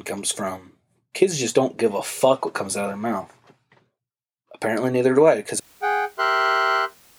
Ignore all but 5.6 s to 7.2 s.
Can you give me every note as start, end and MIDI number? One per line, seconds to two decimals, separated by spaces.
5.82 6.05 68
5.82 6.05 78
5.82 6.05 79
6.19 6.85 67
6.19 6.85 70
6.19 6.85 76
6.19 6.85 84
6.19 6.85 90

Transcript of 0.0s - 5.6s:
comes from kids just don't give a fuck what comes out of their mouth Apparently, neither do I because